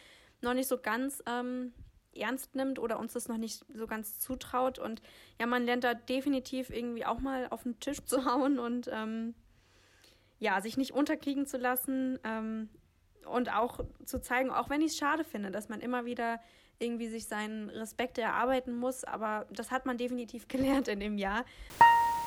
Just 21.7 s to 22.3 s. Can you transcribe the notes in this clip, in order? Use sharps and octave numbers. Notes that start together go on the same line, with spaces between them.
A#5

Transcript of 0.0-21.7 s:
noch nicht so ganz ähm, ernst nimmt oder uns das noch nicht so ganz zutraut. Und ja, man lernt da definitiv irgendwie auch mal auf den Tisch zu hauen und ähm, ja, sich nicht unterkriegen zu lassen ähm, und auch zu zeigen, auch wenn ich es schade finde, dass man immer wieder irgendwie sich seinen Respekt erarbeiten muss, aber das hat man definitiv gelernt in dem Jahr,